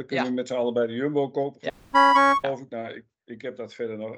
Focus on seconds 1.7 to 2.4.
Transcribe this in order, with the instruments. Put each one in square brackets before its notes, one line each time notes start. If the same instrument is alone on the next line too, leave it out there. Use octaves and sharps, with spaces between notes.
[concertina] C#4 B5
C#4 C#6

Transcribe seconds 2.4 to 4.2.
geloof ik. Nou, ik, ik heb dat verder nog.